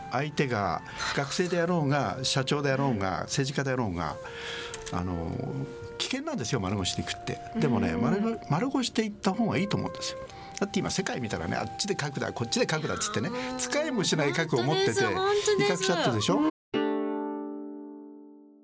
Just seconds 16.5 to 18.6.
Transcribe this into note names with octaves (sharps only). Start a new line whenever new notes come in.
A3 D4 G4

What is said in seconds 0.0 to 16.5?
相手が学生であろうが社長であろうが政治家であろうがあの危険なんですよ丸腰でいくって。でもね丸丸腰でいった方がいいと思うんですよ。だって今世界見たらねあっちで書くだこっちで書くだっつってね使いもしない書くを持ってて威嚇しちゃったでしょ？